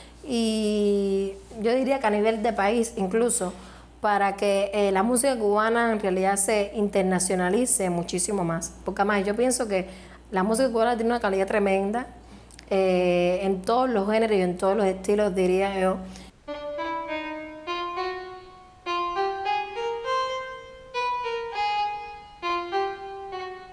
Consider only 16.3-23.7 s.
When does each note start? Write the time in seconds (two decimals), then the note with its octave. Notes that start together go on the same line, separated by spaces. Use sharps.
16.48 D4
16.78 E4
17.08 D#4
17.67 F4
17.97 F#4
18.86 F4
19.16 G4
19.45 G#4
19.76 A#4
20.05 C5
20.94 B4
21.24 A#4
21.53 G#4
22.43 F4
22.72 G4
23.32 F#4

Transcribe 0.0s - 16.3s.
y yo diría que a nivel de país incluso para que eh, la música cubana en realidad se internacionalice muchísimo más. Porque además yo pienso que la música cubana tiene una calidad tremenda eh, en todos los géneros y en todos los estilos, diría yo,